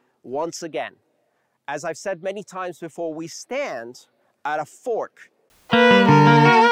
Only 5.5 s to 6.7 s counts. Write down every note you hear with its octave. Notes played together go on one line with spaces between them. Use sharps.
A#3 B4
G3
D3 A#4
A#3
F#4